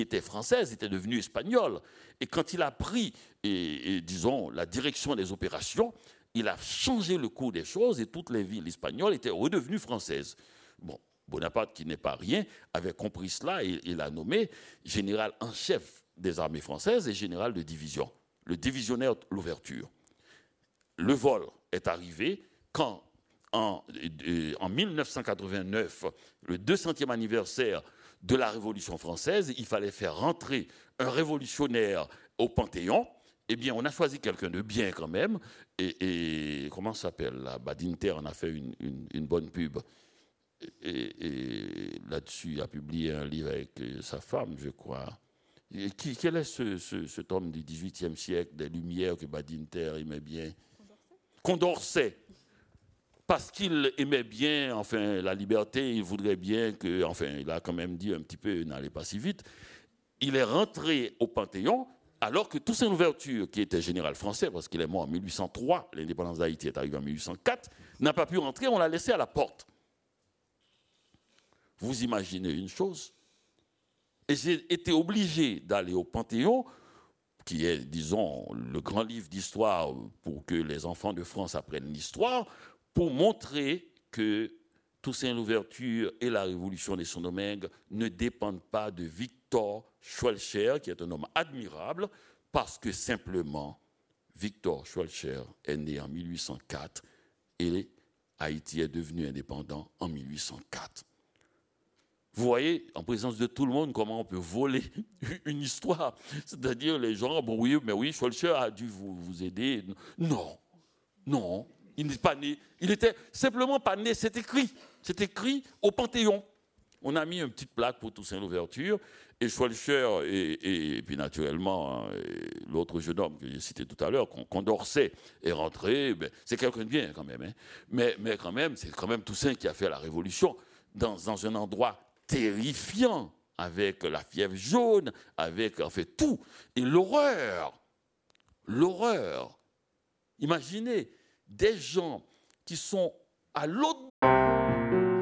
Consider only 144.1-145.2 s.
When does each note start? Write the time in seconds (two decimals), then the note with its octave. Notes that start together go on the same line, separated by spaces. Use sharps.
144.22 C2 C3
144.46 A#3
144.68 A#2
144.92 F#3